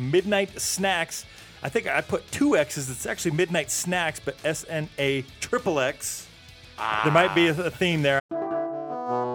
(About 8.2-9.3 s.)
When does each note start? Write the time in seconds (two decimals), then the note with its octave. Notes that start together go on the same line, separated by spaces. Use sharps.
8.31 D3 E4
8.42 G4
8.51 D3 E4
8.70 D3
8.89 B3
9.08 B2